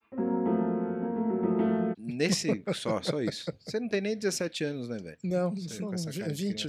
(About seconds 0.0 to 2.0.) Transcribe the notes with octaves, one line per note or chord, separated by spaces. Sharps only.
C4
F#3 A#3
F3 A3
A#3
A3
F#3
F3 A3
F3 A3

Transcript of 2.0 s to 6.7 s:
nesse. Só, só isso. Você não tem nem 17 anos, né, velho? Não, de 20, criança.